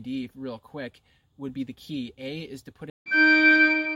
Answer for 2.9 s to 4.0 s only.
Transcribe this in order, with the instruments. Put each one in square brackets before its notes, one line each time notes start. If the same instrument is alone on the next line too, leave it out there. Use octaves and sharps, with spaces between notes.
[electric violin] D#4 D7 [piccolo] G6